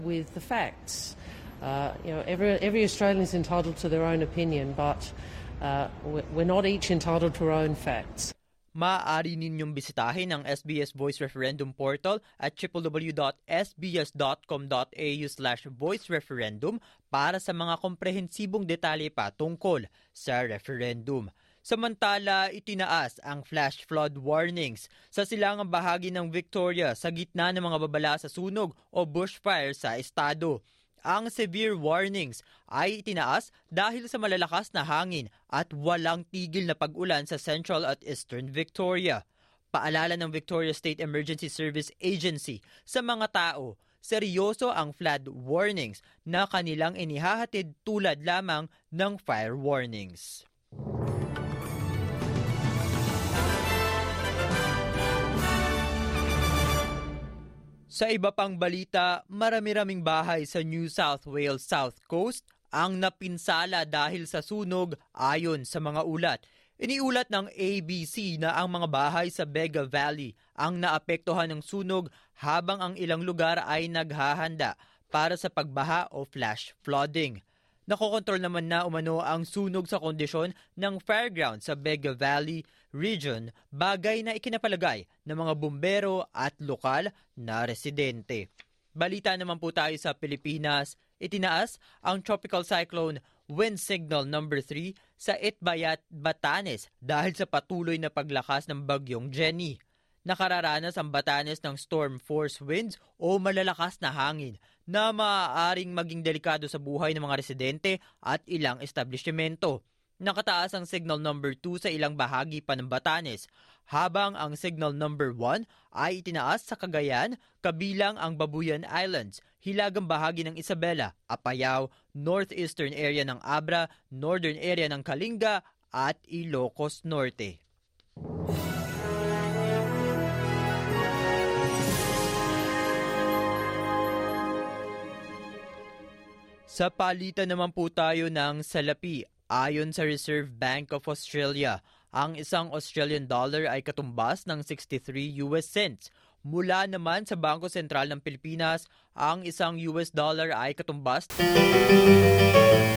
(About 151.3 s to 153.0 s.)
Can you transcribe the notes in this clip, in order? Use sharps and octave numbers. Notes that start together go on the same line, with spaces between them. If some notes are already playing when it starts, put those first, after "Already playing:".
F3
G3 B4
B2
G3
G2
G2
G3
A2 C#5
A2